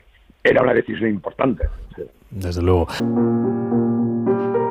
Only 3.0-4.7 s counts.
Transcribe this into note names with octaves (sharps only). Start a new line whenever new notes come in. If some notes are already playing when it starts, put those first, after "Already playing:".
Already playing: A#2 C#4
A#2
G3
A#2
A#2
G3
A#4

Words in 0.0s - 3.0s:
era, una decisión importante. Desde luego.